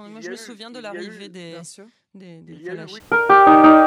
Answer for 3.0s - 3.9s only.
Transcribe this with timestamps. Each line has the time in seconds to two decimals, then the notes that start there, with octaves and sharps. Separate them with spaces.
3.12 A#4
3.29 G4
3.47 D#4
3.64 D#4